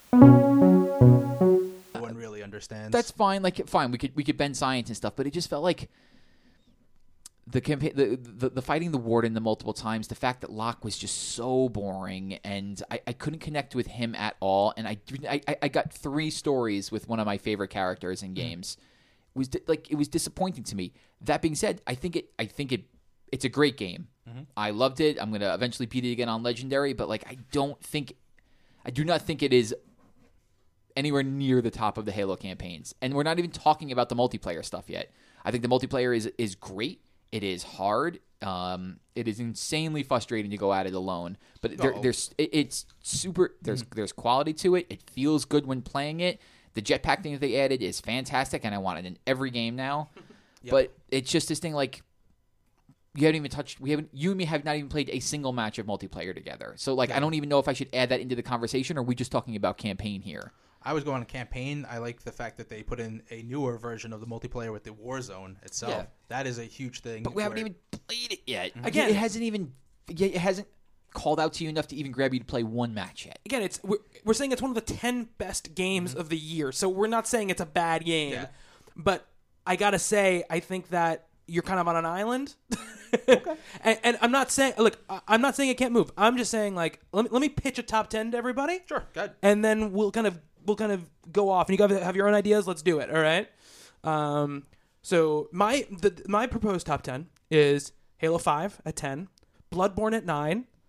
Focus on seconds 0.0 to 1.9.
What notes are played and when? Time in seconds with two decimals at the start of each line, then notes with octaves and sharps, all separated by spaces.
0.13 B3
0.22 B2 C#4
0.61 F#3
1.01 B2
1.41 F#3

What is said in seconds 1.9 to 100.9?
no one really understands. that's fine. Like fine, we could we could bend science and stuff, but it just felt like the campaign, the, the the fighting the warden the multiple times, the fact that Locke was just so boring, and I, I couldn't connect with him at all, and I, I I got three stories with one of my favorite characters in games. It was di- like it was disappointing to me. That being said, I think it I think it it's a great game. I loved it. I'm gonna eventually beat it again on Legendary, but like I don't think I do not think it is anywhere near the top of the Halo campaigns. And we're not even talking about the multiplayer stuff yet. I think the multiplayer is is great. It is hard. Um, it is insanely frustrating to go at it alone. But there, there's it, it's super. There's there's quality to it. It feels good when playing it. The jetpack thing that they added is fantastic, and I want it in every game now. But it's just this thing like you haven't even touched we haven't you and me have not even played a single match of multiplayer together so like i don't even know if i should add that into the conversation or are we just talking about campaign here I was going on campaign. I like the fact that they put in a newer version of the multiplayer with the Warzone itself. Yeah. That is a huge thing. but we haven't even played it yet mhm. Again- it hasn't even yeah, it hasn't called out to you enough to even grab you to play one match yet again, it's we're, we're saying it's one of the ten best games mm-hmm. of the year. So we're not saying it's a bad game, Yeah. but I gotta say, I think that you're kind of on an island. and, and I'm not saying, look, I- I'm not saying it can't move. I'm just saying, like, let me let me pitch a top ten to everybody. Sure, good. and then we'll kind of we'll kind of go off, and you guys have your own ideas. Let's do it. All right. Um, so my the my proposed top ten is Halo Five at ten, Bloodborne at nine,